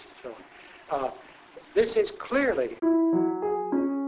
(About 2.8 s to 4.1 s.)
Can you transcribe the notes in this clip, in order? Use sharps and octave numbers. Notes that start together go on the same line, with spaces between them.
E4
F#3
G#4
C#4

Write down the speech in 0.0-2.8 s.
and so on. Uh, this is clearly